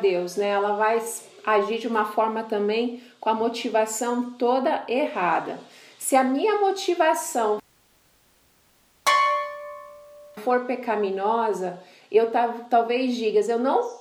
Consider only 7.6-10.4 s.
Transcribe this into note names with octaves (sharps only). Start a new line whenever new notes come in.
D5 C6 C#6